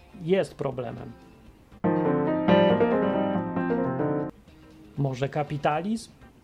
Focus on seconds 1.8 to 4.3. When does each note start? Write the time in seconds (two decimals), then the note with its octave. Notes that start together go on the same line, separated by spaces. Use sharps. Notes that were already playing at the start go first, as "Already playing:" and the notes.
1.84 D#3 F3
2.05 D3 C4
2.27 D#4
2.48 F3 G3
2.70 F3 A#3
2.80 A#3
2.92 G#3 C4
3.02 G3
3.13 G3 D#4
3.35 F3
3.56 F3 C4
3.70 A#3
3.78 C4
3.85 C3
3.99 D3 D#4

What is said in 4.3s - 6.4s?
Może kapitalizm?